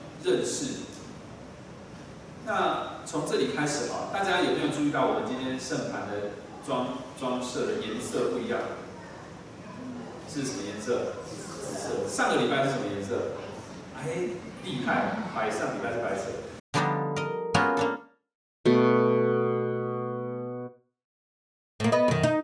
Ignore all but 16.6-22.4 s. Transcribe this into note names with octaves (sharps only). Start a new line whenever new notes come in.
D3 F3 G3 B3 D4 D#4
A#4 D#5
G#3 A#3 B3 C#4 F4 F#4
A#3 D4 A4
B2 A3
A2 A#3
B3 D#5
F#2 D#3
D#4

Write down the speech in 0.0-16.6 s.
认识。那从这里开始啊，大家有没有注意到我们今天圣盘的装装饰的颜色不一样？是什么颜色？上个礼拜是什么颜色？哎，厉害，白上礼拜是白色。